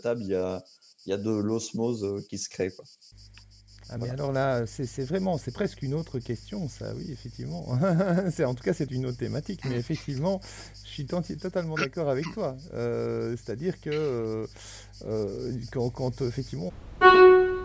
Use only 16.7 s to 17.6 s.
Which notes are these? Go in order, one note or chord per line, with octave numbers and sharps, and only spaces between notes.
F#4